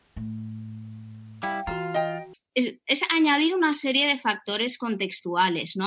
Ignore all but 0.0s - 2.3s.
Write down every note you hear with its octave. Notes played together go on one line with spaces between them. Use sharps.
A2
G3 E4 F5 G5
E3 F4 F#4 B4 A#5
D#5 G5